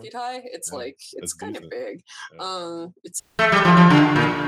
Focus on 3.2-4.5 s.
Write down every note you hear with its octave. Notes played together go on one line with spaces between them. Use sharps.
A3
G3
F3
F3
D3
A#2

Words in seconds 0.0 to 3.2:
feet high. It's yeah, like it's kind decent. of big. Yeah. Um, it's